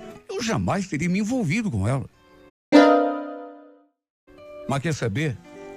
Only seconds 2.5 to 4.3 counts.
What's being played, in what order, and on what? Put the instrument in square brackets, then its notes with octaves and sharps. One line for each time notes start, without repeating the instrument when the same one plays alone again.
[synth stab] C4 D4 A#4 B4 D#5 F5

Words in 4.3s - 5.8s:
Mas quer saber?